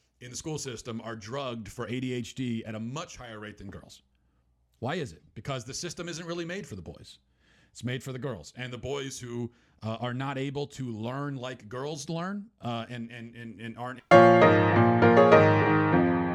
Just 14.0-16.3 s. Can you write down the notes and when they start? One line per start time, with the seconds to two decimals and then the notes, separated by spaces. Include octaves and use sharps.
14.11 A#2 F3 C#5 F5
14.41 G#2 F3 A#4 D#5
14.71 A#2 F3
15.02 A#2 F3 F4 A#4
15.17 G#4 C#5
15.32 G#2 D#3 A#4 D#5
15.61 G#2 D#3
15.92 F2 F3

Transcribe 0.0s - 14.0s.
in the school system are drugged for ADHD at a much higher rate than girls. Why is it? Because the system isn't really made for the boys. It's made for the girls. And the boys who uh, are not able to learn like girls learn uh, and, and, and, and, aren't